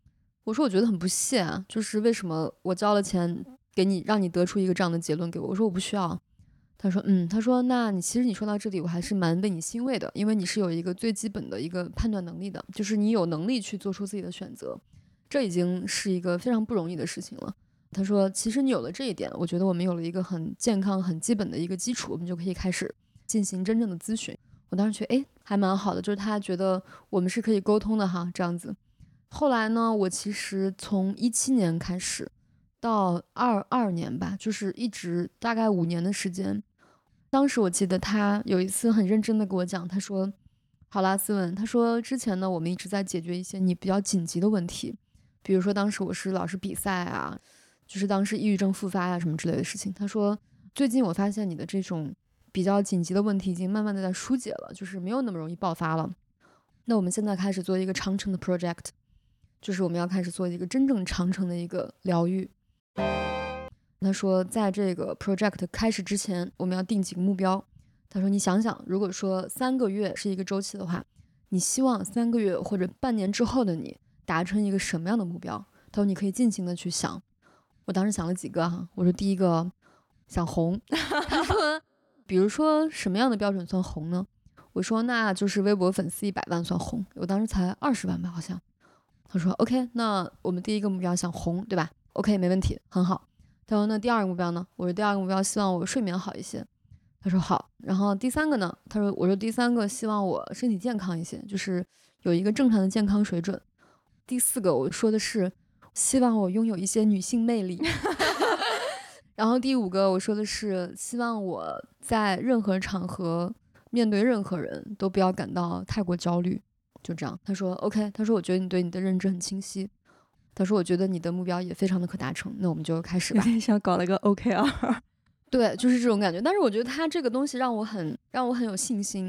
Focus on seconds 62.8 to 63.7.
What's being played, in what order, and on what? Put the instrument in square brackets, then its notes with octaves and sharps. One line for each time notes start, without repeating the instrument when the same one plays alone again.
[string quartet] D#2 G5 D#6 [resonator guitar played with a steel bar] D3 E5 A5 [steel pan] G3 [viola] C5